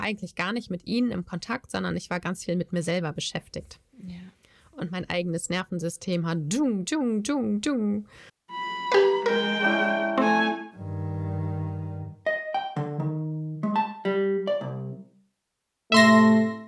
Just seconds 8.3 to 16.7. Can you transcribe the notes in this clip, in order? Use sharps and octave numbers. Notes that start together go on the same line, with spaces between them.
B5
A#3 G4 B4
G#3 A#4 G5
C#4 D4 E4
A3 C4 G#5
G2 D#3
D#5
G5
D3
D#3
G#3
A5
G3
D5
C2
A2 C3 A3 E5 C6 A#6